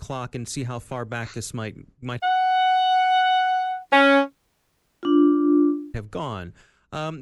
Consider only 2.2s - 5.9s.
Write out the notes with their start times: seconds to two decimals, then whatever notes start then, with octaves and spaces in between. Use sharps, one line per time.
2.22 F#5
3.92 C#4
5.03 D4 F4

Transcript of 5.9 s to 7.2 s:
have gone. Um,